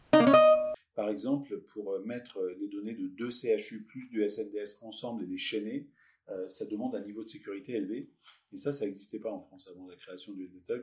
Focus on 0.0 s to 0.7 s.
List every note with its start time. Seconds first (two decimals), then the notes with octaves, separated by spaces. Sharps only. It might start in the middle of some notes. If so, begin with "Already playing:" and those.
0.13 D#4
0.20 A#3
0.27 C#4
0.33 D#5